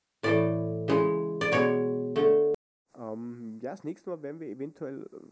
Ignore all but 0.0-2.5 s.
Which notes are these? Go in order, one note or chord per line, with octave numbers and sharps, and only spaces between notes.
A2 E3 A3 D5
C#3 E3 G#3
D5
B2 G#3 C#5
D3 A3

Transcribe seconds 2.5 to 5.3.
Ähm, ja, das nächste Mal werden wir eventuell